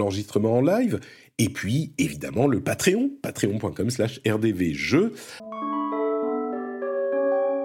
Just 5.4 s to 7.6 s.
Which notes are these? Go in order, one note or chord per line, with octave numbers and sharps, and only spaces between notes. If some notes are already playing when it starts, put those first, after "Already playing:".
Already playing: A3
C#6
D4
B5
A4 E5
B3
G4 D5
G4 C#5
C#4 C#5
G5
C#4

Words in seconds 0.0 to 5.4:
l'enregistrement en live, et puis évidemment le Patreon, patreon.com slash rdvjeux.